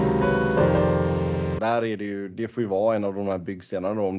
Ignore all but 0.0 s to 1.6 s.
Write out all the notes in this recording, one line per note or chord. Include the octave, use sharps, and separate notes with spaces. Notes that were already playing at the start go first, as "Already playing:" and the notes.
Already playing: C#2 C3 D#3 F#3
B4 C#5
F2 C3 D#3 C5 D5
C5 D5